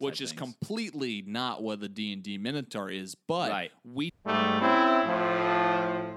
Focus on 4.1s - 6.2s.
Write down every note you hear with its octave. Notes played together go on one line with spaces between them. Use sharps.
G#2 G3 A3
C4 C#4 E4
A2 F3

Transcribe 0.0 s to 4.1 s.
which is things. completely not what the d&d minotaur is but Right. we